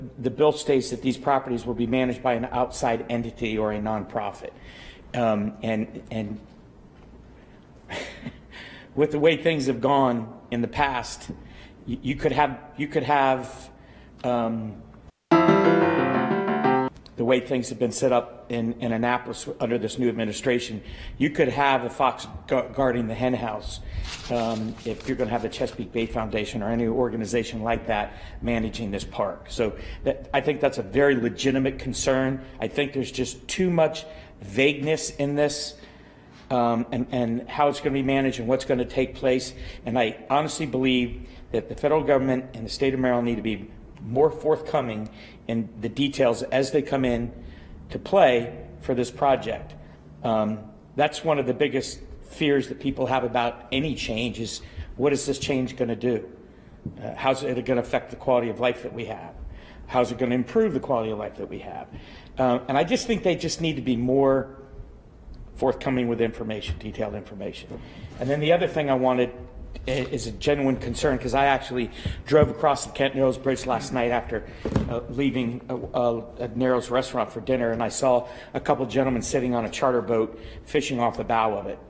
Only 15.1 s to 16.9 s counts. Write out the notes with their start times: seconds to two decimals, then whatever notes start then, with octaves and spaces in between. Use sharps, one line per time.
15.31 F2 E4
15.48 G3
15.64 E3 F4
15.81 G1
15.98 C3
16.14 D2
16.31 G3
16.48 D2
16.64 C3 G4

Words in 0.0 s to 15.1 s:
the bill states that these properties will be managed by an outside entity or a nonprofit, um, and and with the way things have gone in the past, you, you could have you could have um,